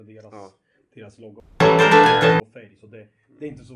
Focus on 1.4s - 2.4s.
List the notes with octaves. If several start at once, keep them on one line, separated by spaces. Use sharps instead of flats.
E3 F#3 G3 A3 C#4
G#3 A#4 C5 D5
A3 D4 B4 E5 F5
B2 G#5
A2 E3 C#4 D#5 A5